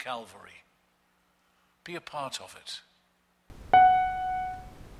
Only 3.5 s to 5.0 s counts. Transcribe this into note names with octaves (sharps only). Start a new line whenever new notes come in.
F#5